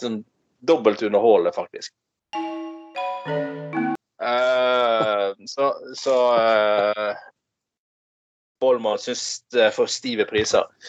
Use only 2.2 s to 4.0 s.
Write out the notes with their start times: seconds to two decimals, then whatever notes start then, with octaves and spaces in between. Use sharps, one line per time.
2.33 E4 D#5 G#5
2.95 C#5 F#5 B5
3.26 D#3 C#4 A4 D5
3.73 A#3 C4 E4